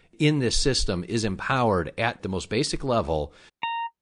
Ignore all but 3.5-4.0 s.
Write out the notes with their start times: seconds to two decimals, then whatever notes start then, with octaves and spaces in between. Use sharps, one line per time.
3.63 A#5